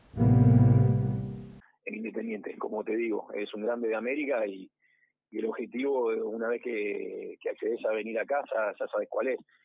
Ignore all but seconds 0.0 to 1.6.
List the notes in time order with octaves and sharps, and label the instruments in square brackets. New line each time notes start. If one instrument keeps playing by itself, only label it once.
[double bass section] A1 A2 C3 G3 A#3 B3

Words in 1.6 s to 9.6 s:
en Independiente, como te digo. Es un grande de América y, el objetivo, una vez que, accedes a venir a casa, ya sabes cuál es,